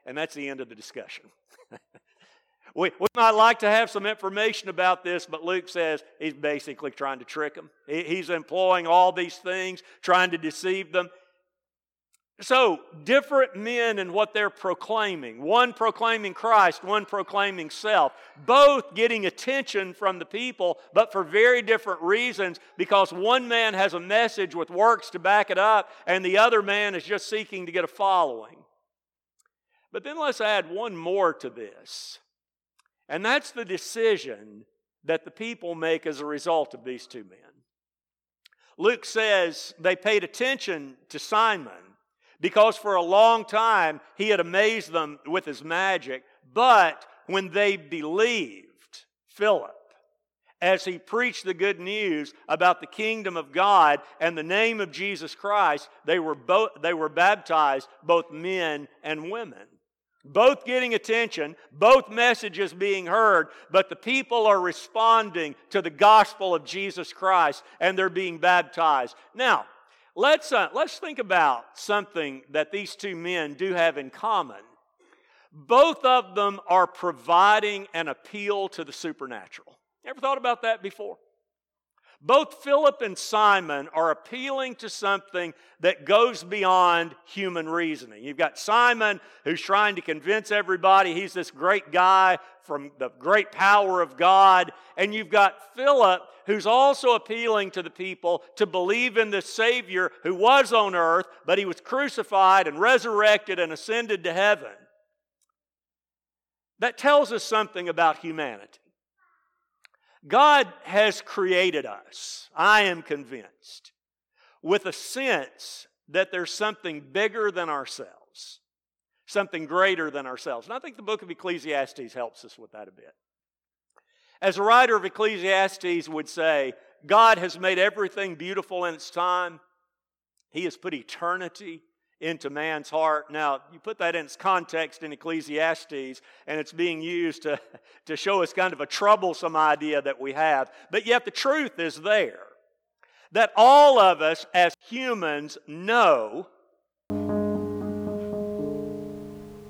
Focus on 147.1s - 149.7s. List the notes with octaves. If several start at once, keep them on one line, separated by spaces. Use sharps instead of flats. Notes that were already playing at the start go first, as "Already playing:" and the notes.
Already playing: G2 G#3
G#3
G#3
G#3
G#3
G#3
D3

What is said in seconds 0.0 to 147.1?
And that's the end of the discussion. we, we might like to have some information about this, but Luke says he's basically trying to trick them. He, he's employing all these things, trying to deceive them. So, different men and what they're proclaiming. One proclaiming Christ, one proclaiming self. Both getting attention from the people, but for very different reasons because one man has a message with works to back it up, and the other man is just seeking to get a following. But then let's add one more to this, and that's the decision that the people make as a result of these two men. Luke says they paid attention to Simon because for a long time he had amazed them with his magic. But when they believed Philip, as he preached the good news about the kingdom of God and the name of Jesus Christ, they were, both, they were baptized, both men and women. Both getting attention, both messages being heard, but the people are responding to the gospel of Jesus Christ and they're being baptized. Now, let's, uh, let's think about something that these two men do have in common. Both of them are providing an appeal to the supernatural. Ever thought about that before? Both Philip and Simon are appealing to something that goes beyond human reasoning. You've got Simon who's trying to convince everybody he's this great guy from the great power of God. And you've got Philip who's also appealing to the people to believe in the Savior who was on earth, but he was crucified and resurrected and ascended to heaven. That tells us something about humanity. God has created us, I am convinced, with a sense that there's something bigger than ourselves, something greater than ourselves. And I think the book of Ecclesiastes helps us with that a bit. As a writer of Ecclesiastes would say, God has made everything beautiful in its time. He has put eternity into man's heart. Now, you put that in its context in Ecclesiastes, and it's being used to, to show us kind of a troublesome idea that we have. But yet the truth is there. That all of us as humans know